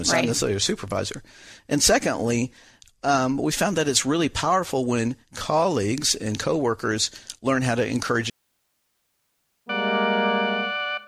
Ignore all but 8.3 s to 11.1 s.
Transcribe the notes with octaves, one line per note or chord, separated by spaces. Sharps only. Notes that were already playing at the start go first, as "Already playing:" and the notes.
G3 G#3 A#3 D5 F#5